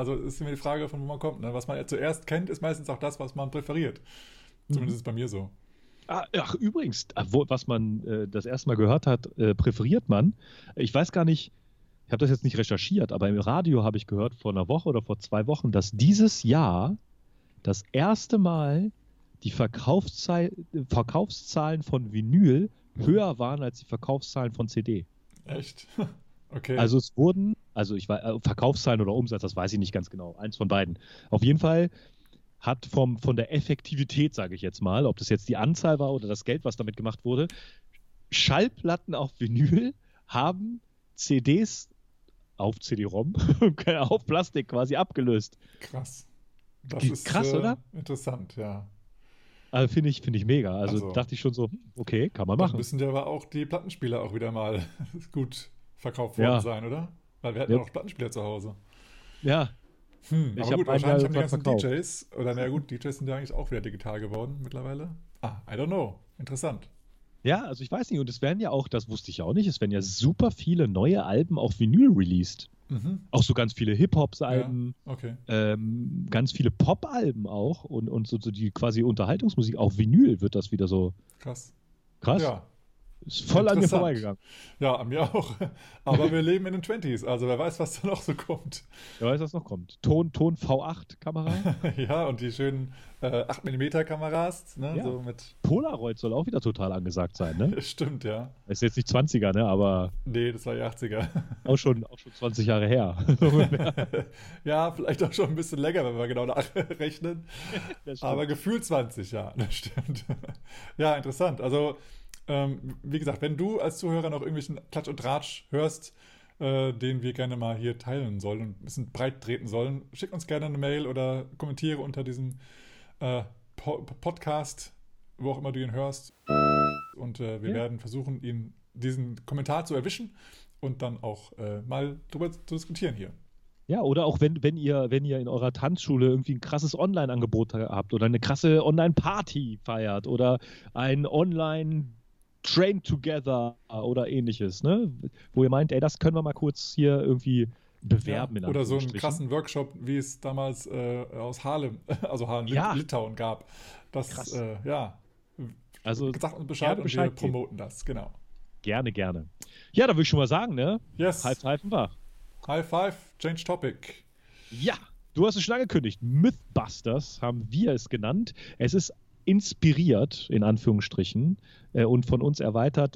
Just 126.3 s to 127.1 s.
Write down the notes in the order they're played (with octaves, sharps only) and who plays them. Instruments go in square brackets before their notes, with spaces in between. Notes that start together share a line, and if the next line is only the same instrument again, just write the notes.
[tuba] D2 [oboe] E5 [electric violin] E6